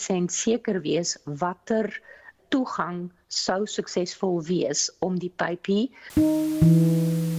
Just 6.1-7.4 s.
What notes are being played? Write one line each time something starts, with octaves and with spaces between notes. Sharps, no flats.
D#4
E3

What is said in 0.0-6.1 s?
seker wees watter toegang sou suksesvol wees om die pypie